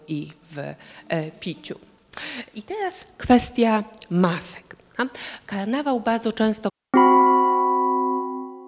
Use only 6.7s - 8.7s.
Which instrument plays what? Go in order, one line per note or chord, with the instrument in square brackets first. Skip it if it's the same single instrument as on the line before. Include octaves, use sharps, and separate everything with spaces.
[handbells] C4 F#4 B5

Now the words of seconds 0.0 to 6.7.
i w piciu. I teraz kwestia masek. Karnawał bardzo często